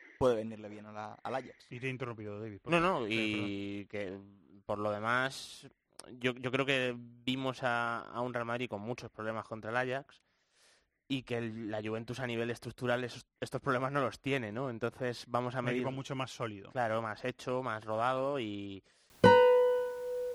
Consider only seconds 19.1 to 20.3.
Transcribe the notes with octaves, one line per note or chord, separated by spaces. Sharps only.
B4 A#5